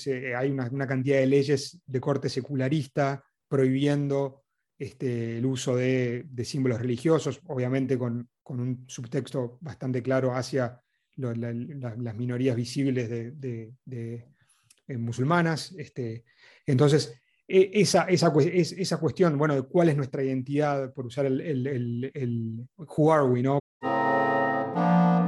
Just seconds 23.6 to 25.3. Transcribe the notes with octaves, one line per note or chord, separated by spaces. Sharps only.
A2 C#3 C4 G#4 A#4 A#5
F3 A#3 B3 D4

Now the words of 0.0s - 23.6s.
hay una, cantidad de leyes de corte secularista prohibiendo este, el uso de, símbolos religiosos, obviamente con, un subtexto bastante claro hacia las minorías visibles de, eh, musulmanas. Este, entonces, esa, esa, esa, cuestión, bueno, de cuál es nuestra identidad, por usar el, el, Who Are We, ¿no?